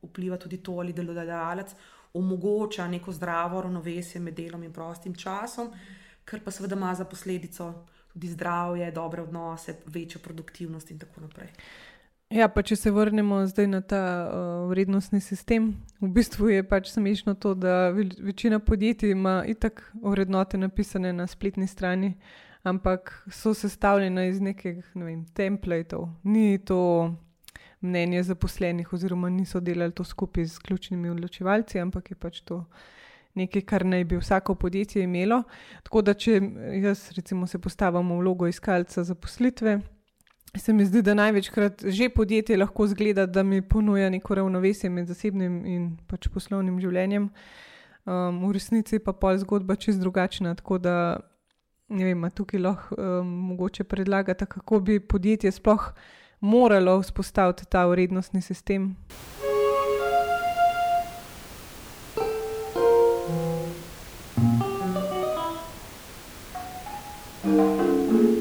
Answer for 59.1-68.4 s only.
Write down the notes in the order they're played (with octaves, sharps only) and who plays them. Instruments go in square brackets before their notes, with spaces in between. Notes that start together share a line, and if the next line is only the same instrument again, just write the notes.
[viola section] G#4 C#5
F5
[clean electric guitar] A4 G5
[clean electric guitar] F4 C5 [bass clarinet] A#4
[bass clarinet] E3
[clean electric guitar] A#2
G4
F#3
D5
F#4
D#5
E4
[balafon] F#5
G#5
G3 D#4 A#4
E5 F#5 G5 C6
C#4 F4 A4 F#5
A3 A#3 F4 G#4 A4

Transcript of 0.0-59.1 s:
vpliva tudi to, ali delodajalec omogoča neko zdravo ravnovesje med delom in prostim časom, kar pa seveda ima za posledico. Tudi zdravje, dobre odnose, večjo produktivnost, in tako naprej. Ja, pa če se vrnemo zdaj na ta uh, vrednostni sistem, v bistvu je pač smešno to, da večina podjetij ima itak vrednote napisane na spletni strani, ampak so sestavljene iz nekih ne vem, templatov. Ni to mnenje zaposlenih, oziroma niso delali to skupaj z ključnimi odločevalci, ampak je pač to. Nekaj, kar naj bi vsako podjetje imelo. Tako da, če jaz, recimo, se postavim v vlogo iskalca zaposlitve, Se mi zdi, da največkrat že podjetje lahko zgleda, da mi ponuja neko ravnovesje med zasebnim in pač poslovnim življenjem. Um, v resnici pa pol zgodba čist drugačna. Tako da ne vem, tukaj lahko um, mogoče predlagate, kako bi podjetje sploh moralo vzpostaviti ta urednostni sistem,